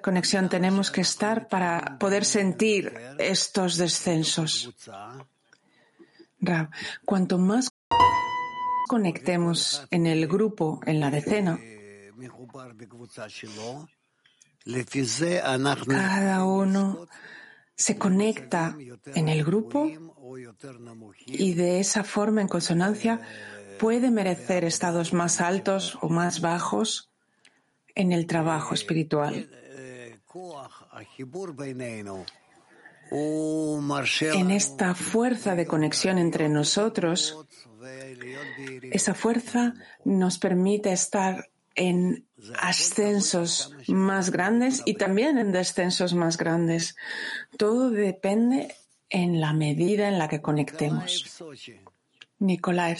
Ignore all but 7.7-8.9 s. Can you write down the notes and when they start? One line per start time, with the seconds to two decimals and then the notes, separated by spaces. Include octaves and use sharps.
7.91 A#5
8.00 B5